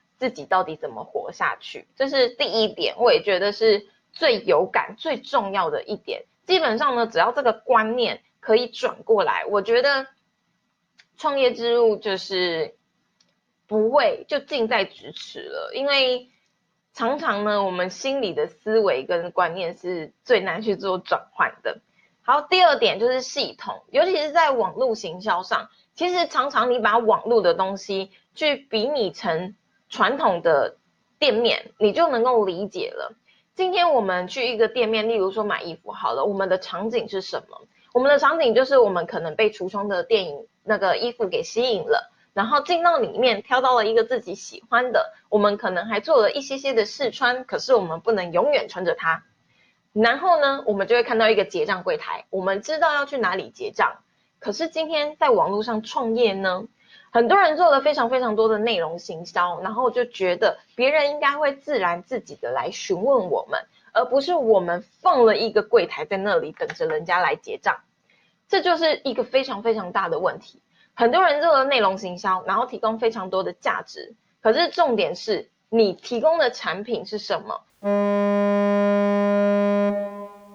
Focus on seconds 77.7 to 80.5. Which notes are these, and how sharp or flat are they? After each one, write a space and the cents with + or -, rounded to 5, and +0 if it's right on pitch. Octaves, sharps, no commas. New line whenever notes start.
G#3 -40